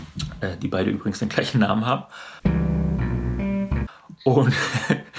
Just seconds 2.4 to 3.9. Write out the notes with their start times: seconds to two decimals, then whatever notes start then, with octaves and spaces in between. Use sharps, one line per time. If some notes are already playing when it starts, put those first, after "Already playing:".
2.45 C#2 E3 G3
2.98 B1 A#2
3.39 G3
3.71 C#2 A#2